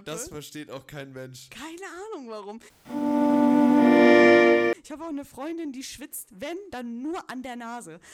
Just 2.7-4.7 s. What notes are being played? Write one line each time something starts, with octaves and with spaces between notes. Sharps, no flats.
B3 D4
F4 A#4 D5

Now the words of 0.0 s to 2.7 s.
Das versteht auch kein Mensch. Keine Ahnung warum.